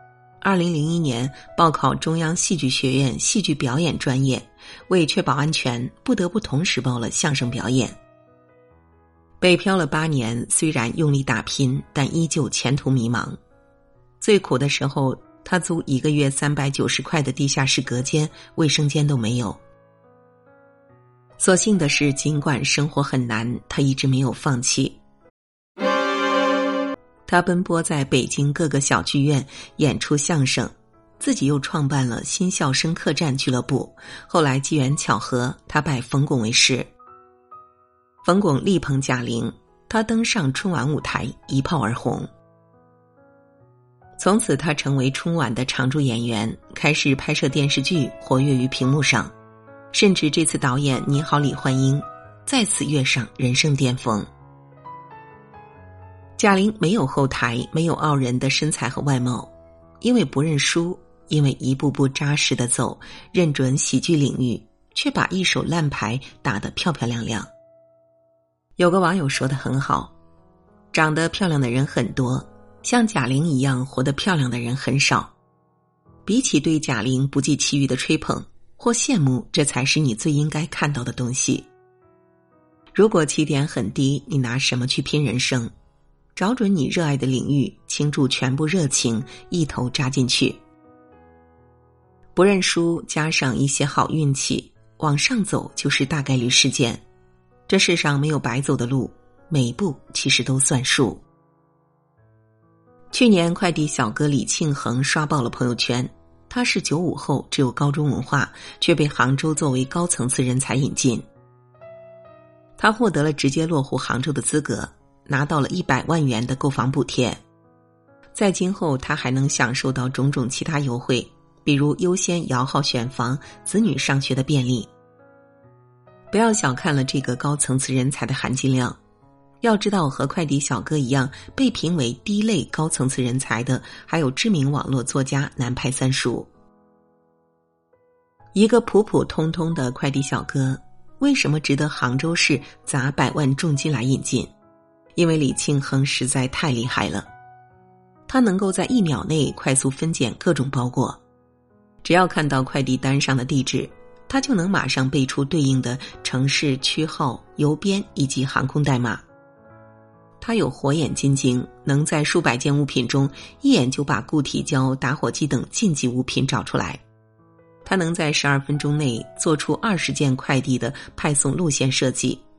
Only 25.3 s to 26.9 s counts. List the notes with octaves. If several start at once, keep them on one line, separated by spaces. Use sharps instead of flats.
G3 C#4 C5 D5